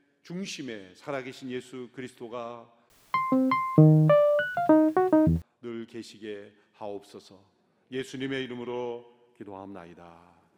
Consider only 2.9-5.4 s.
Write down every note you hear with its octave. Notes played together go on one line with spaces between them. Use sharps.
C6
C4
C6
D#3
D5
F#6
F5
D#4
F#4
D#4
E2